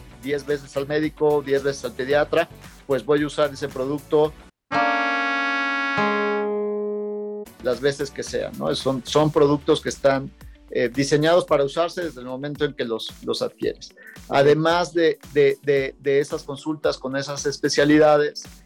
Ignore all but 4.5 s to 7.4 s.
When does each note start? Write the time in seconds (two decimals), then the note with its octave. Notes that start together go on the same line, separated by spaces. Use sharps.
4.72 A#3 C#4 D4
5.97 G#3